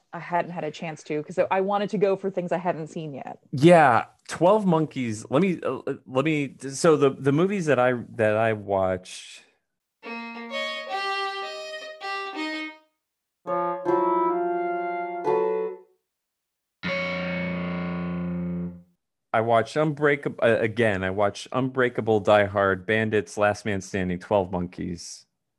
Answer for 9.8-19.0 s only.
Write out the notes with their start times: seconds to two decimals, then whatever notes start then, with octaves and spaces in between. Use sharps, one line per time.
10.03 A#3
10.50 C#5 D#5
10.89 G4
11.42 D#5
12.01 G4
12.35 D#4 D#5
13.47 F3 C#5
13.85 F3 F#3 E4
14.30 F5
15.24 F#3 A4 B4
16.84 F2 C#5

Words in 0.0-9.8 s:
I hadn't had a chance to because I wanted to go for things I hadn't seen yet. Yeah, 12 Monkeys. Let me uh, let me so the the movies that I that I watch